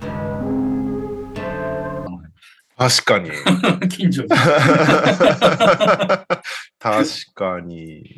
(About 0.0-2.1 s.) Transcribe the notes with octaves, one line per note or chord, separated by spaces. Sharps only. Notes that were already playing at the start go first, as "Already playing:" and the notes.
C#2 G2 D#3 F3 B4
C4 G#4
F#2 D3 A3 C5 A5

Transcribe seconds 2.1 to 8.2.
あの確かに。辺。近所に。確かに。